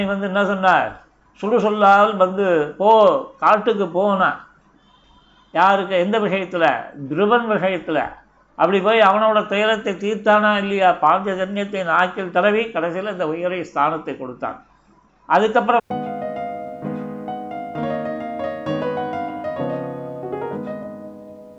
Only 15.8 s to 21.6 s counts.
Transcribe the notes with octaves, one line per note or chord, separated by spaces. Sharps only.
D#3 G#3 B3 F#5
F5
D#5
F5
D#3 G#3 B3
F#5
F5
D#3 A#3 F5
C#5
D#5
D#5
F5
C#5
D#5
D#3 G#3 B3 C#5
B4
F#5
F5
F5
D#5
C#3 F3 B3 C#5
D#5
F#4
G#4
A#4
D#3 G#3 B3 B4
D#5
D#5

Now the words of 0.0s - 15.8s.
வந்து என்ன சொன்னார்? சுடு சொல்லால் வந்து போ காட்டுக்கு போனா யாருக்கு? எந்த விஷயத்தில்? துருவன் விஷயத்தில். அப்படி போய் அவனோட துயரத்தை தீர்த்தானா இல்லையா? பாஞ்சஜன்யத்தை நாக்கில் தடவி கடைசியில் இந்த உயரிய ஸ்தானத்தை கொடுத்தான். அதுக்கப்புறம்